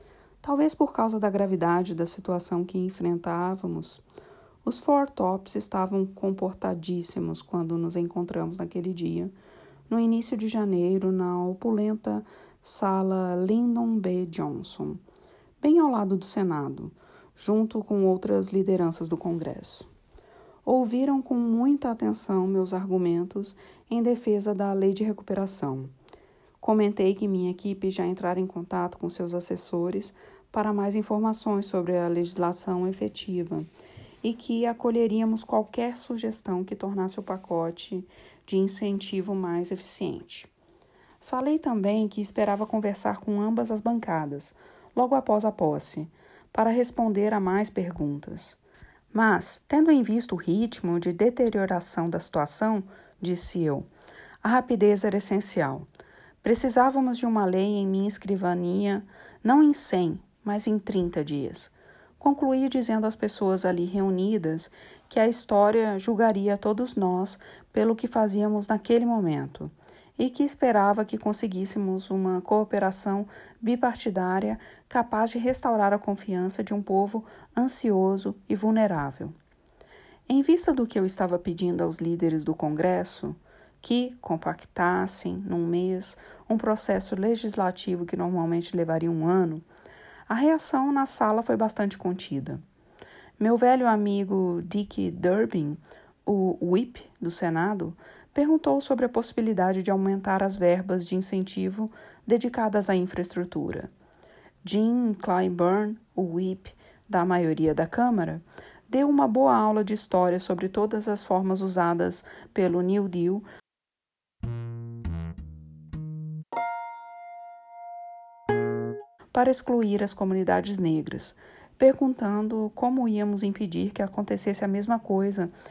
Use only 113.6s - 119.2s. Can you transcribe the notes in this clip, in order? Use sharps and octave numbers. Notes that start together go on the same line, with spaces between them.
A#2
E2
D#2
D#3
F5 A#5
A#2 G#4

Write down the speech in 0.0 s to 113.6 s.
talvez por causa da gravidade da situação que enfrentávamos, os Four Tops estavam comportadíssimos quando nos encontramos naquele dia, no início de janeiro, na opulenta sala Lyndon B. Johnson, bem ao lado do Senado, junto com outras lideranças do Congresso ouviram com muita atenção meus argumentos em defesa da lei de recuperação. Comentei que minha equipe já entrara em contato com seus assessores para mais informações sobre a legislação efetiva e que acolheríamos qualquer sugestão que tornasse o pacote de incentivo mais eficiente. Falei também que esperava conversar com ambas as bancadas, logo após a posse, para responder a mais perguntas. Mas, tendo em vista o ritmo de deterioração da situação, disse eu, a rapidez era essencial. Precisávamos de uma lei em minha escrivania, não em cem, mas em trinta dias. Concluí dizendo às pessoas ali reunidas que a história julgaria todos nós pelo que fazíamos naquele momento e que esperava que conseguíssemos uma cooperação bipartidária capaz de restaurar a confiança de um povo ansioso e vulnerável. Em vista do que eu estava pedindo aos líderes do Congresso, que compactassem num mês um processo legislativo que normalmente levaria um ano, a reação na sala foi bastante contida. Meu velho amigo Dick Durbin, o whip do Senado, perguntou sobre a possibilidade de aumentar as verbas de incentivo dedicadas à infraestrutura. Jim Clyburn, o whip da maioria da Câmara, deu uma boa aula de história sobre todas as formas usadas pelo New Deal